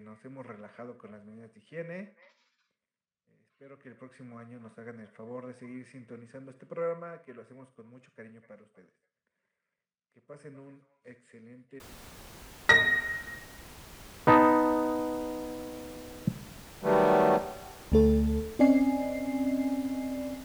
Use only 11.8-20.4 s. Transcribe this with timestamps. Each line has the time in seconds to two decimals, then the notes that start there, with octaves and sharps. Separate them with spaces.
12.69 A#6
14.27 B3 D#4 A5
16.83 D#3 F#3 G3 A3 B3
17.92 D2 A3 A4
18.59 C4 C#4 D5 D#5 G#5 C7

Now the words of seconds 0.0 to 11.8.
nos hemos relajado con las medidas de higiene. Espero que el próximo año nos hagan el favor de seguir sintonizando este programa, que lo hacemos con mucho cariño para ustedes. Que pasen un excelente